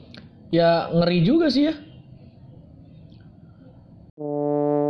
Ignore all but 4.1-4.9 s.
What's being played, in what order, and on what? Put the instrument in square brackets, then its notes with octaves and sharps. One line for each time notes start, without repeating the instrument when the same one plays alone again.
[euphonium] D3